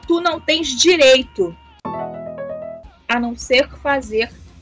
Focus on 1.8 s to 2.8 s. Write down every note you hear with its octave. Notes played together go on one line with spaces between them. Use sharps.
E2 B2 G#3 B3 A5 C#6
E5
D#5 F#5
E5
D#5
C#5
D#5
E5